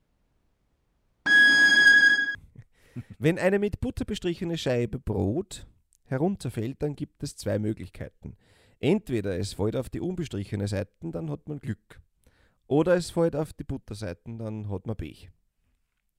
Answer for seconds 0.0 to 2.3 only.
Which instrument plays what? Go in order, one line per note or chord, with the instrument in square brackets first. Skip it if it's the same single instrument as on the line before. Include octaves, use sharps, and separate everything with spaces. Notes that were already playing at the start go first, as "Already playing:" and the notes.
[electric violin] G#6